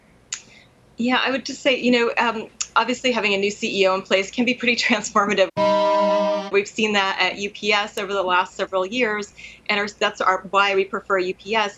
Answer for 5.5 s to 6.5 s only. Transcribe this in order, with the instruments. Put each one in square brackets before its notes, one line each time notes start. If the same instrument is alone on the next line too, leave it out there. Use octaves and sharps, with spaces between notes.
[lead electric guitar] G3 [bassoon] D#4 [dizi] B5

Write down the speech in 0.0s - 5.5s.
Yeah, I would just say, you know, um, obviously having a new CEO in place can be pretty transformative.